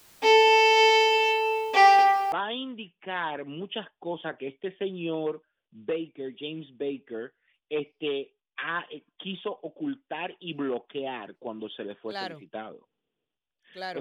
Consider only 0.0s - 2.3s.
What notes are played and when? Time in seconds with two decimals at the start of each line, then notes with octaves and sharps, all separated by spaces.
0.23 A4
1.74 G4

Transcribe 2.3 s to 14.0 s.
va a indicar muchas cosas que este señor Baker, James Baker, este, quiso ocultar y bloquear cuando se le fue solicitado. Claro.